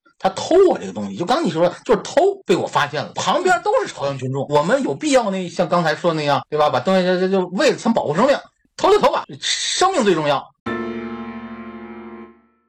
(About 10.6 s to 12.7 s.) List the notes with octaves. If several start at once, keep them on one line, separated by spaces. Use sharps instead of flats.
D2 A#2 A3 A#3 E6 A6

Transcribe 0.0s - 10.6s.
他偷我这个东西，就刚你说，就是偷被我发现了，旁边都是朝阳群众，我们有必要那像刚才说那样，对吧？把东西就就就为了想保护生命，偷就投吧，生命最重要。